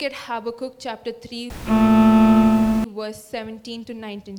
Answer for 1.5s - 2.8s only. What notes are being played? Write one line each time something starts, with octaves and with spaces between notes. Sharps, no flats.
A#2 A3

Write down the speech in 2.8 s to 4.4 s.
verse 17 to 19.